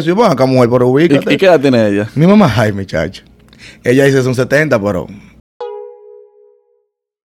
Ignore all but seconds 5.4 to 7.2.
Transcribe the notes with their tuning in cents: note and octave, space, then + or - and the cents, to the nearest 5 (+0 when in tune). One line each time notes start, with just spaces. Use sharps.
G#4 +0 B4 -40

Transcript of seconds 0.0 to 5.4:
Y yo, bueno, acá mujer, pero ubícate. ¿Y, y qué edad tiene ella? Mi mamá, ay, muchacho. Ella dice son 70, pero